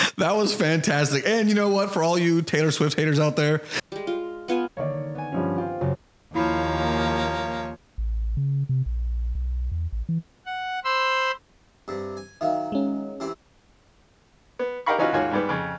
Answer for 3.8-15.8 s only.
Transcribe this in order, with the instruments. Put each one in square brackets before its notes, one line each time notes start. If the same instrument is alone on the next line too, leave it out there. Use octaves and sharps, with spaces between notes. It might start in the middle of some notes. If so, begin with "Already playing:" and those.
[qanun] G3 G#3
F4
B3 F4 G#5
[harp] D3 D#3 A#3 [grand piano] C#5 D5
[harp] B3 G#5
[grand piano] G2 F3 C#4
[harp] C4 G4 [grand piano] F4
[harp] F#2 C#3 F4 [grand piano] F#3
[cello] D#2 [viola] F3 C#5 [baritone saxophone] A#3 [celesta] E4 B5
[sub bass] A1
C#3
C3
A#1
B1
E2
A1
E3
[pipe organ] F#5
C5 B5 C6 E6
[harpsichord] G2 C3
G#5
[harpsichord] D#3 F#3 [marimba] E5 F5 G5
[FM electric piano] G#3 C#4
[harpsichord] C3 E3 C4
[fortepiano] B3
D#4 G4 A#4 F5 B5 C#6
E3 C#4 D#4 F4 F#4
D#2 G#2 F4 F#4 C#5 G#5
G#2 G3 B3
F2 C#3